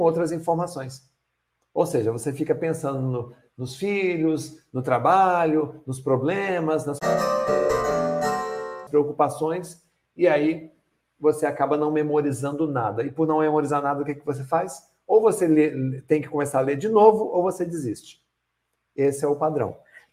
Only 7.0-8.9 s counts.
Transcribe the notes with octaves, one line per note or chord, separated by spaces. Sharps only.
E3 F#3 A#3 D4 D#4
C4 D#4 C5 D5 D#6
F#2 D3 F3
A#2 D4 D#4 B4 C5
E2 D4 F#5
F#4 A4 A#4 C5